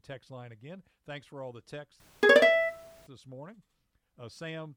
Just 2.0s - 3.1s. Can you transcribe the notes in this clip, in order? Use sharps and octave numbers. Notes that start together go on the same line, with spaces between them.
G#4
C#5
D5
E5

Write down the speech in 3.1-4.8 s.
this morning. Uh, Sam